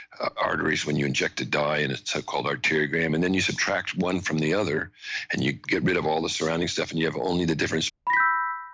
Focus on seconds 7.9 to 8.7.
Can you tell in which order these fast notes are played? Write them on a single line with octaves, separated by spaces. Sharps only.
B5 A#6 B6 G6 E6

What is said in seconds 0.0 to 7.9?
uh, arteries when you inject a dye, and it's so called arteriogram, and then you subtract one from the other, and you get rid of all the surrounding stuff, and you have only the difference